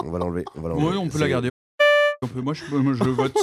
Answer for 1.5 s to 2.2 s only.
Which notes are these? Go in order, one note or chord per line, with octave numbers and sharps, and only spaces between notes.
D5